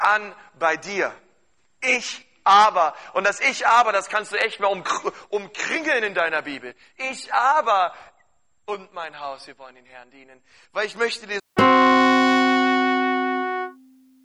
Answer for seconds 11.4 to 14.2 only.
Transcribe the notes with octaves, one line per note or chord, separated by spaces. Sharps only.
C4 F#4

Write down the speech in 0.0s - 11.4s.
an bei dir. Ich aber. Und das Ich aber, das kannst du echt mal umkringeln in deiner Bibel. Ich aber und mein Haus, wir wollen den Herrn dienen. Weil ich möchte dir